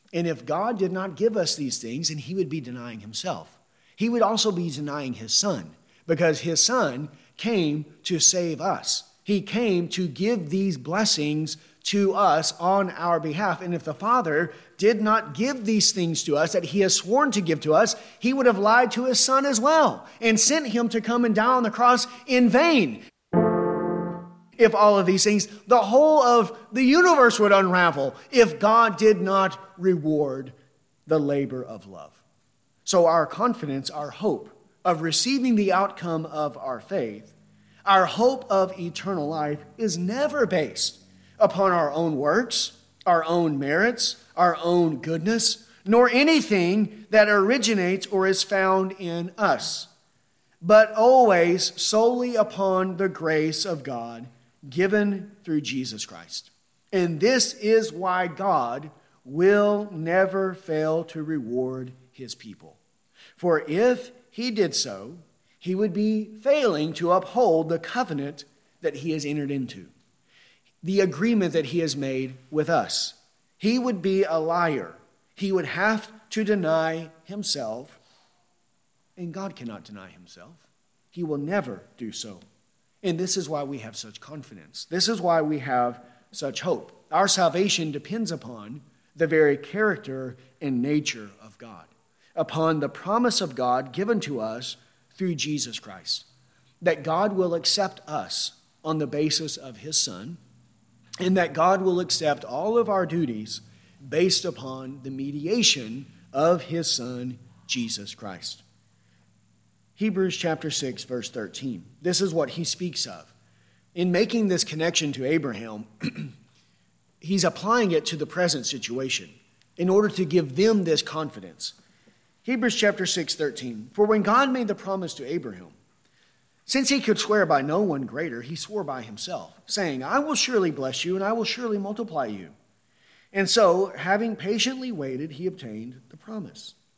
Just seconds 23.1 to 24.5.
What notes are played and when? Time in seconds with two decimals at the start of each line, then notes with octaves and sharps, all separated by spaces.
23.33 D#2 D3 F3 A3 F4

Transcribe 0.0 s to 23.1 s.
And if God did not give us these things, then he would be denying himself. He would also be denying his son because his son came to save us. He came to give these blessings to us on our behalf. And if the Father did not give these things to us that He has sworn to give to us, He would have lied to His Son as well and sent Him to come and die on the cross in vain.